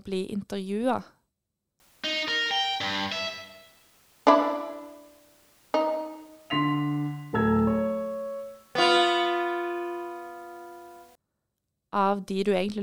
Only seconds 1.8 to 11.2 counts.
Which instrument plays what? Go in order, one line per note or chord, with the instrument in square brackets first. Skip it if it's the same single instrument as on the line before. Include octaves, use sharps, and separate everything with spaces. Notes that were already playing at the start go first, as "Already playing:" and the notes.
[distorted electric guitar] D#4
A#4
G5
G2
E5
[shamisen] D4 E4
D#4
[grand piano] D3 C6 B6 F7
D1 A4 A#5 E6 G#6
C#5
[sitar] B3 F4